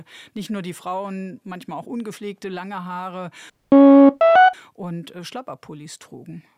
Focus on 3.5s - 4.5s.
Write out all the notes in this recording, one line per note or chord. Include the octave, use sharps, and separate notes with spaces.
C#4
E5
F#5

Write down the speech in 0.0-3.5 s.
nicht nur die Frauen, manchmal auch ungepflegte lange Haare